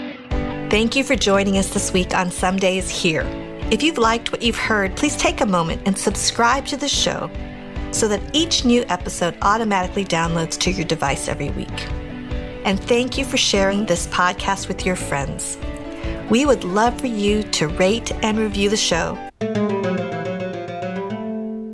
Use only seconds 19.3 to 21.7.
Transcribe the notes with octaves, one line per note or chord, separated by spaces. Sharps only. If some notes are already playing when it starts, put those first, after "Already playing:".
A3
G#3
G3
F#3
F3
E3
F#3
F#3
F3
F3
F#3
G3
A3